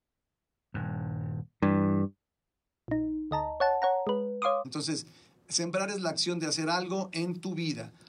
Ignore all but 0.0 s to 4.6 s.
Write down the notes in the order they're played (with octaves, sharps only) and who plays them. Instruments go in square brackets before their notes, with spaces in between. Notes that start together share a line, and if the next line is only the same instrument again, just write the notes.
[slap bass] D#1 G2
[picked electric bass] G2 [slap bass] E3
[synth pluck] A#1 D#4
D2 D#5 A5 A#5
C#5 F#5 A5
C#5 F#5 A#5
G#3 B4
C#5 F5 C6 D6 D#6